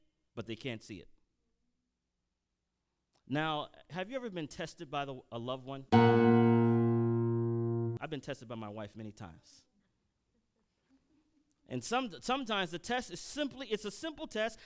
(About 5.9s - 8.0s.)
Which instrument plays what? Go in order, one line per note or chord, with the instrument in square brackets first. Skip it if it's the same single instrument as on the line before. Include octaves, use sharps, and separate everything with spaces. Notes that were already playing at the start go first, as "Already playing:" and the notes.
[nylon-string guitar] A#2 F#5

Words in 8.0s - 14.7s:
I've been tested by my wife many times. And some, sometimes the test is simply, it's a simple test.